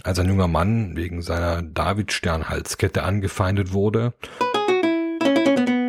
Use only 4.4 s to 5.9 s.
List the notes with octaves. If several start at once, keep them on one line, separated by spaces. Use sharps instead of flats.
B4
G#4
F#4
E4
E4
C#4
E4
C#4
B3
B3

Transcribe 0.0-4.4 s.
als ein junger Mann wegen seiner Davidstern-Halskette angefeindet wurde